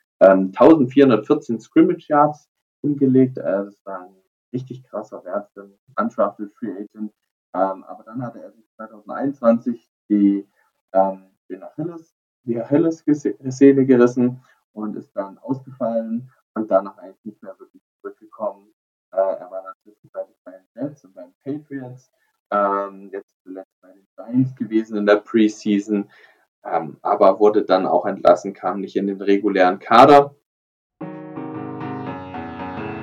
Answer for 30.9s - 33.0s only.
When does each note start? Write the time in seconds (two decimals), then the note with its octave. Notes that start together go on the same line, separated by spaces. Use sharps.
31.01 D#3 F#3
31.36 C3 D#3
31.54 G#2 C3
31.80 G#2 C3
32.06 F#2
32.34 E2
32.59 F#2
32.77 A2 C#3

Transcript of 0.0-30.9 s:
ähm, 1414 Scrimmage Yards hingelegt. Äh, das war ein richtig krasser Wert für einen undrafted Free Agent. Ähm, aber dann hatte er sich 2021 die, ähm, den Achilles, die Achilles-Szene gerissen und ist dann ausgefallen und danach eigentlich nicht mehr wirklich zurückgekommen. Äh, er war dann zwischenzeitlich bei den Jets und bei den Patriots, ähm, jetzt zuletzt bei den Giants gewesen in der Preseason, ähm, aber wurde dann auch entlassen, kam nicht in den regulären Kader.